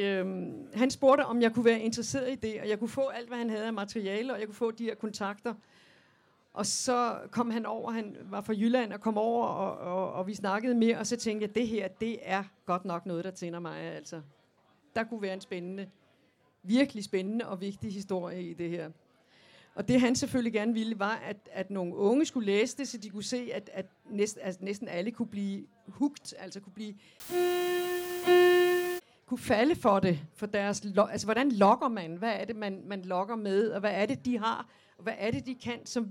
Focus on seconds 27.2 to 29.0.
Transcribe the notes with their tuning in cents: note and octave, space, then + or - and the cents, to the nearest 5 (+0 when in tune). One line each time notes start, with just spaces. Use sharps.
F4 +35
F4 +35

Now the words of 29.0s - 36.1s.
kunne falde for det, for deres, altså hvordan lokker man, hvad er det, man, man lokker med, og hvad er det, de har, og hvad er det, de kan, som